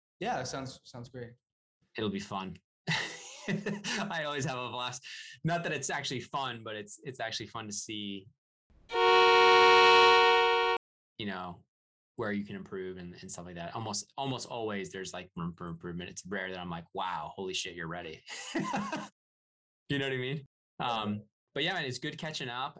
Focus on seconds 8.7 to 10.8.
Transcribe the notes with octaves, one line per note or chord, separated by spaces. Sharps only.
F#4 A#4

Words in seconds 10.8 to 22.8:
you know, where you can improve and, and stuff like that. Almost almost always there's like room for improvement. It's rare that I'm like, wow, holy shit, you're ready. you know what I mean? Um, but yeah, man, it's good catching up.